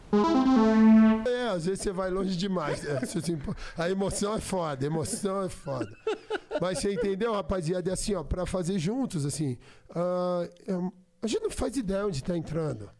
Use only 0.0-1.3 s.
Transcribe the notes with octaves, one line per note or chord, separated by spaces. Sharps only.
G#3
E4
C4
C4
A3